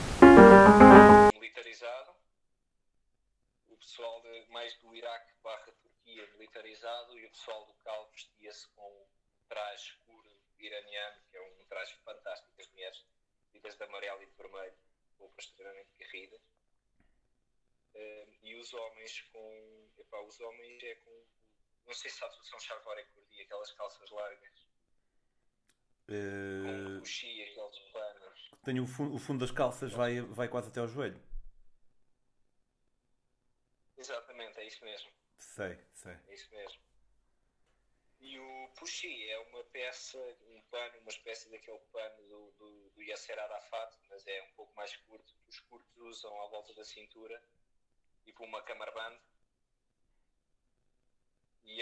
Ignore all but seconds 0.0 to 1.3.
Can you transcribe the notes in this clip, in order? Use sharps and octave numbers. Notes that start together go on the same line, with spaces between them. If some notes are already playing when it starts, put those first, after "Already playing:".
C#4 F4
G3 A#3
G3
G#3
G#3 C4
G3
G#3
G#3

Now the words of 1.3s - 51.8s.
militarizado, o pessoal de, mais do Iraque barra Turquia militarizado e o pessoal local vestia-se com traje escuro iraniano, que é um traje fantástico, as mulheres vestidas de amarelo e de vermelho, roupas extremamente garridas. Uh, e os homens com. Epá, os homens é com. Não sei se sabes o são charvore curdi, aquelas calças largas. Uh... Com coxi, aqueles panos. Tenho o fundo, o fundo das calças vai, vai quase até ao joelho. Exatamente, é isso mesmo. Sei, sei. É isso mesmo. E o Puxi é uma peça, um pano, uma espécie daquele pano do, do, do Yasser Arafat, mas é um pouco mais curto, que os curtos usam à volta da cintura, por uma camarband. E